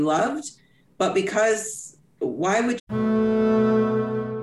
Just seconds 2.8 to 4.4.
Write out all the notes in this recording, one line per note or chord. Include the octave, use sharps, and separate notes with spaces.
B2 A3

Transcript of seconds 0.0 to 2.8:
loved, but because why would